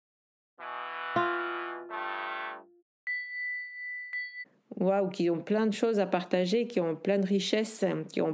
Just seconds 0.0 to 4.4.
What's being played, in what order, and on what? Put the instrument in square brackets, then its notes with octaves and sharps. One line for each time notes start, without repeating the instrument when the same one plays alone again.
[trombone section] B2 E3
[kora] F4
[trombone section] G2 A3
[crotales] B6
B6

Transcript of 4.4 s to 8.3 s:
waouh, qui ont plein de choses à partager, qui ont plein de richesses, qui ont